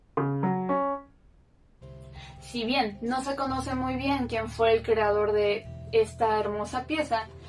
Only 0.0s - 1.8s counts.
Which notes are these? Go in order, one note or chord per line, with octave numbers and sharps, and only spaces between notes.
C#3
F#3
C#4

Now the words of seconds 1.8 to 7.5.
Si bien no se conoce muy bien quién fue el creador de esta hermosa pieza,